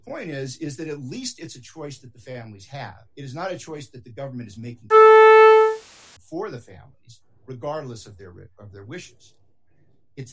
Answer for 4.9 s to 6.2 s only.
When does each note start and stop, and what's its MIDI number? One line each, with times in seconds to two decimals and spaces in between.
4.91 5.71 69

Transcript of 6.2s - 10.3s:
for the families, regardless of their wishes. It's